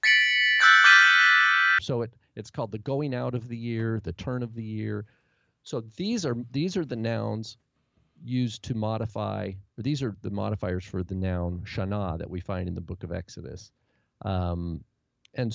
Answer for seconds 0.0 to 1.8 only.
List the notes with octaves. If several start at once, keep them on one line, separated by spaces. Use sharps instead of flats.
A6 B6 C#7 D7 F#7
E6 F#6 G6 A6 B6
D6 F6 G6 A6 B6 D#7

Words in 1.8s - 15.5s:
So it it's called the going out of the year the turn of the year. So these are these are the nouns used to modify or these are the modifiers for the noun shana that we find in the book of exodus. Um, and